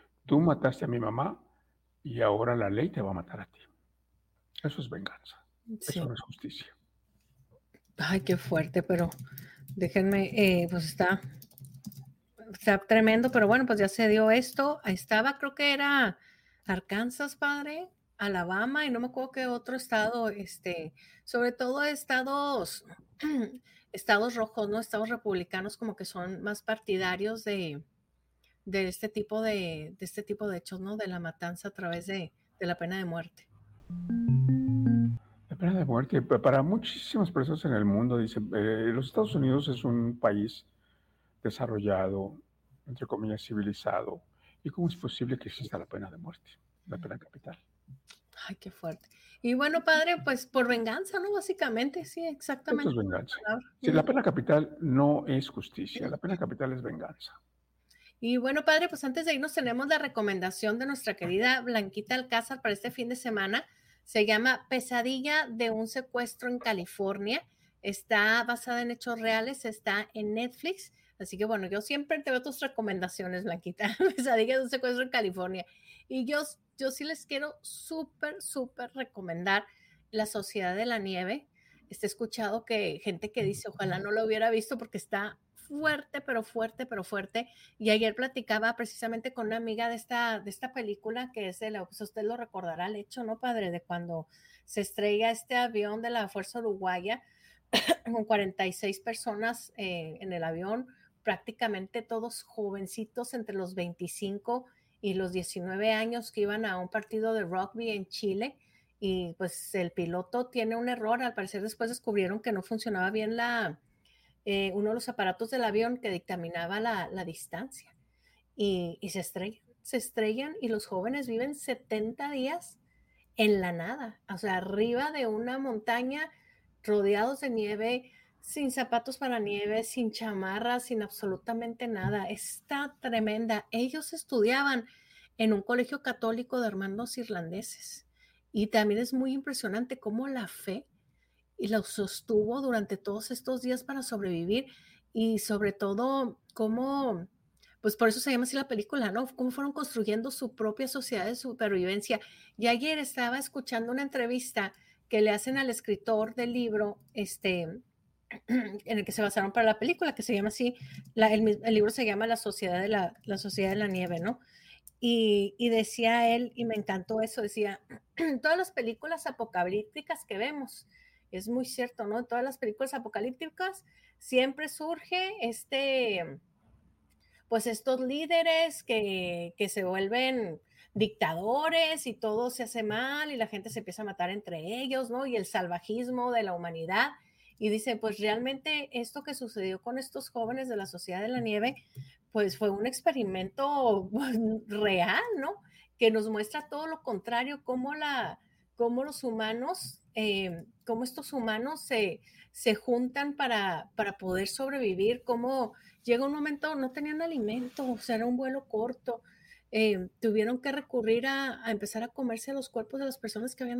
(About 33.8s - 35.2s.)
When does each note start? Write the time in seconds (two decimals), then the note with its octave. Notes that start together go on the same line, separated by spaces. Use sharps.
33.90 F3
34.10 A#3
34.28 C3
34.49 C4
34.68 A#2
34.86 A#3